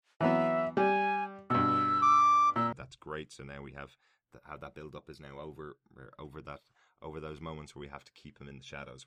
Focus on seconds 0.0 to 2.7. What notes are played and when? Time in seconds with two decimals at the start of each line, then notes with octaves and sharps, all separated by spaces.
0.21 E3 F#3 B3 E5
0.77 G3 G#5
1.50 G2 B2 E6
2.02 D6
2.56 A#2 E6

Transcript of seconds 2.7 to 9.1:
That's great. So now we have th- how that build up is now over. We're over that over those moments where we have to keep him in the shadows.